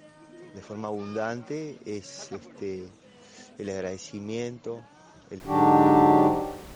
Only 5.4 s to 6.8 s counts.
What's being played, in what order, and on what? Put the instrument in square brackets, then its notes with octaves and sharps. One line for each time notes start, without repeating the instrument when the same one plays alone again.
[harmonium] G#2 D3 F#3 D4 F#4 G4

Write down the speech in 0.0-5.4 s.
de forma abundante es este, el agradecimiento, el